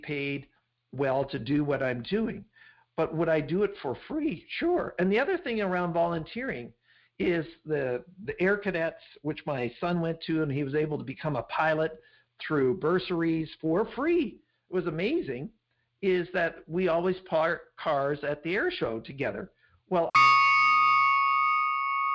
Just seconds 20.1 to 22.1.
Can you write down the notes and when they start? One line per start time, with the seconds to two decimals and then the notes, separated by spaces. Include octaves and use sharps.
20.15 C#6 D#6 C#7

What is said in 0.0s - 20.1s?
paid well to do what I'm doing. But would I do it for free? Sure. And the other thing around volunteering is the the Air Cadets, which my son went to, and he was able to become a pilot through bursaries for free. It was amazing. Is that we always park cars at the air show together. Well,